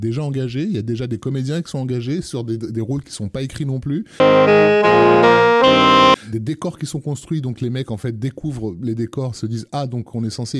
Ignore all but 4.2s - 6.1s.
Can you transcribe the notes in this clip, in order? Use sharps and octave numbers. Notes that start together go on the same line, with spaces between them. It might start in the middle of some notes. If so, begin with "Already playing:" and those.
Already playing: G#2 D#3 C4
G#3
A#2 F3 G#3
A#3
G2 D#3 C4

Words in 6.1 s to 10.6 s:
des décors qui sont construits. Donc les mecs en fait découvrent les décors, se disent ah donc on est censé